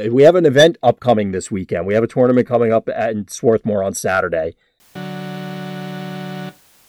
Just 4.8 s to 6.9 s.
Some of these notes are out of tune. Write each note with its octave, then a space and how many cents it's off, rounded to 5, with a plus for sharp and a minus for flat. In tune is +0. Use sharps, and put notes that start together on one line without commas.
D3 +0 F#3 +0